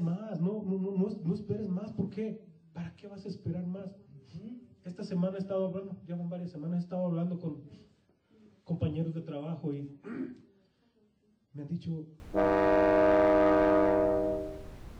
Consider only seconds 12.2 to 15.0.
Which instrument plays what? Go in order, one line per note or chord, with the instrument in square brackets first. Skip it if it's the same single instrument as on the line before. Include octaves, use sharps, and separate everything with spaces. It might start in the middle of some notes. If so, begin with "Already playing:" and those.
[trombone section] G2 D#4